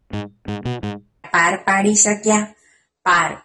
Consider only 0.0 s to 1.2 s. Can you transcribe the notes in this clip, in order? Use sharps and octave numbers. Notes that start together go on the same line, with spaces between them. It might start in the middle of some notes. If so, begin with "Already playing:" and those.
G#2
G#2
B2
G#2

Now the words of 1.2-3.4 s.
પાર પાડી શક્યા, પાર